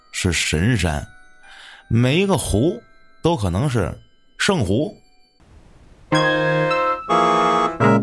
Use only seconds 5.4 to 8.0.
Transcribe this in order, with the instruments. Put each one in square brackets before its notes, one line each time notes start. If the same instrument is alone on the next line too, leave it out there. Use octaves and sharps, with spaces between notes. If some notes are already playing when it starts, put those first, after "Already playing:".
[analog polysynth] D#3 G#6 [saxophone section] D#4 F4 C5
[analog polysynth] E6
[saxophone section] E3 F3 [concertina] A#3 G#4 C#6
[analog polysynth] A#2 C#3 G#3 [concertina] A#4 E5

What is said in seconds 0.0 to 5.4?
是神山，每一个湖都可能是圣湖，